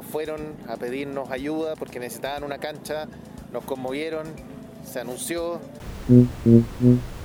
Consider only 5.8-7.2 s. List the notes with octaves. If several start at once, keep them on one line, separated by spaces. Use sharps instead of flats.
B2
A#2
B2